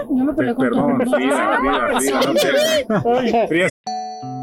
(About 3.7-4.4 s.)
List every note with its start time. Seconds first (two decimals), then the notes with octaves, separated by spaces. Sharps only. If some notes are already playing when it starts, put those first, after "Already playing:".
3.86 A3 F#5
4.22 C3